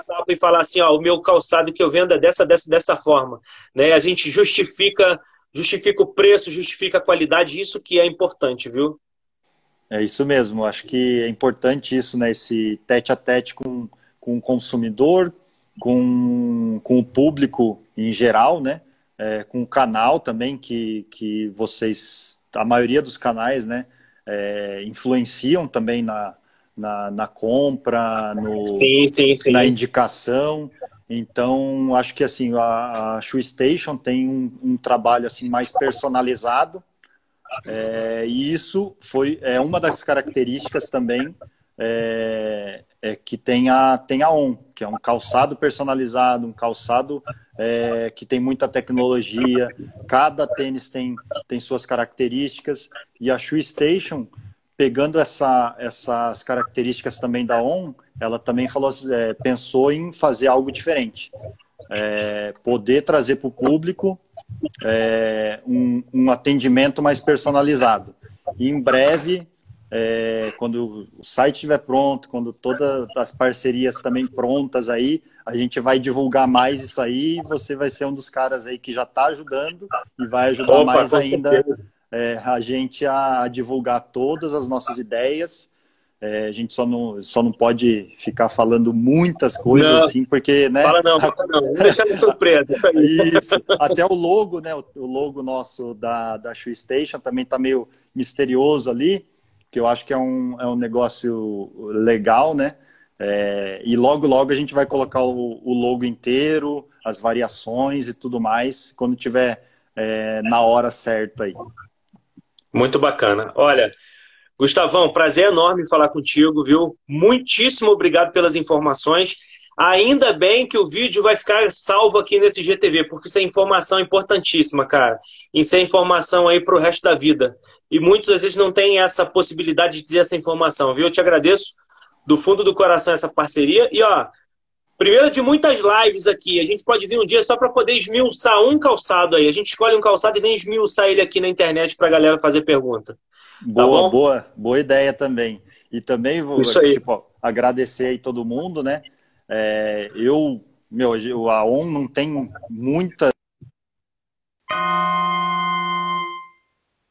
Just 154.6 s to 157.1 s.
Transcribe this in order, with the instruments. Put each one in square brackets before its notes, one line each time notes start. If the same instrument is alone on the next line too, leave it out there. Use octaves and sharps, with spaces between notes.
[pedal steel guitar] F3 F#4 D#5 [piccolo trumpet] C6